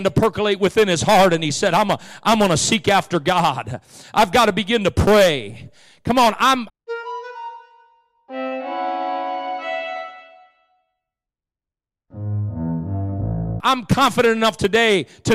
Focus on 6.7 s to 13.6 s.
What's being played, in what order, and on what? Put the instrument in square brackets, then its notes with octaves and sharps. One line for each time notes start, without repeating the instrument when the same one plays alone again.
[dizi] A#4
B5
B4
A#5
[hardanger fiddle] C4 E5
[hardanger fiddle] C#4 E4 [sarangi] F#5
[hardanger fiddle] E5
[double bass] G#2
E2
G2
A1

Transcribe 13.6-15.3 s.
I'm confident enough today to